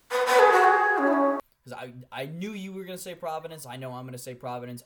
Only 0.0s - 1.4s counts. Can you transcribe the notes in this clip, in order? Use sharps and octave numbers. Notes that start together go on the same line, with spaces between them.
B4
B4
G#4
F#4
G#4
C#4
E4
C#4